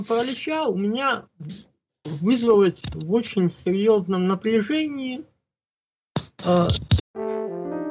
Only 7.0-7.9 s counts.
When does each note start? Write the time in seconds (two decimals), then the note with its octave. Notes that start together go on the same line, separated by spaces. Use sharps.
7.16 A3 G4
7.48 F3
7.65 D4
7.71 D#4